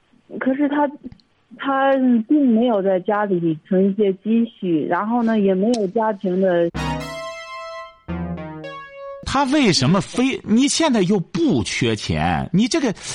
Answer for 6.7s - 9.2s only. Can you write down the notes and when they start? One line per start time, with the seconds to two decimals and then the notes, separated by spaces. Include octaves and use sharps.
6.74 C2 D#3 B3 C#4 D#5 A#5
7.00 E5 C6
8.08 E2 F3
8.37 D#3
8.64 C#5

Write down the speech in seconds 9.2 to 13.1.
他为什么非？你现在又不缺钱，你这个，